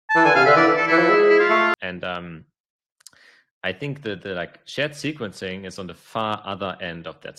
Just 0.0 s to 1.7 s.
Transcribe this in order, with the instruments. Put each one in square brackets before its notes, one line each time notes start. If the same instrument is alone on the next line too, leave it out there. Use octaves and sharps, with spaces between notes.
[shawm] A5
[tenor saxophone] E3
[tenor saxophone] D3 [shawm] G#5
[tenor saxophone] C3 [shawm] F5
[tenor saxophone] D3 [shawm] E5
[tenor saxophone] E3 [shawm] D5
[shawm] A4
[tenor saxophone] E3 [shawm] E4
[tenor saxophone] F3
G#3
[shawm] E4
F4
[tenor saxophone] A3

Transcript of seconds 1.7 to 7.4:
And um, I think that the like shared sequencing is on the far other end of that